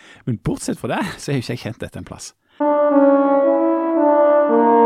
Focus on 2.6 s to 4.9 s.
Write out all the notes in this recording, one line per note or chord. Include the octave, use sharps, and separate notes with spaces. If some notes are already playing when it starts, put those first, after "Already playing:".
Already playing: D4
C#4
E4
D4
A#3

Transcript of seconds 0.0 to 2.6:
Men bortsett fra det, så har jo ikke jeg kjent dette en plass.